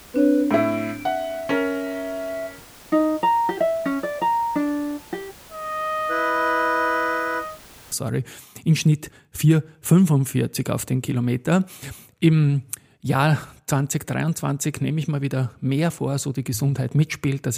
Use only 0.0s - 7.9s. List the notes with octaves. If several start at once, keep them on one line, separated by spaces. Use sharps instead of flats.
C4 D4 B4 C#5
A2 E4 D7
E5 F#5
C#4 A#4
D#4
A#5
G4
E5
C#4
D5
A#5
D4
G4
D#5
E4 B4